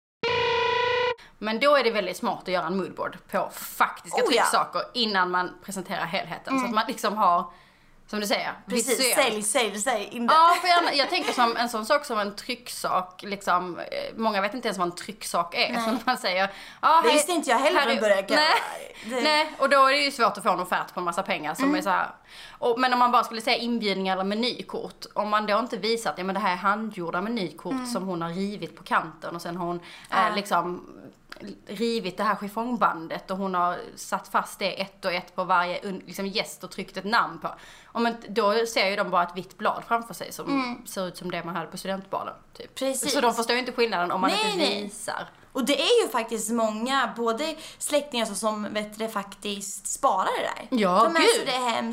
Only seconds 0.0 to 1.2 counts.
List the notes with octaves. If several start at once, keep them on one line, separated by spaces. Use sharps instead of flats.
A#4 B4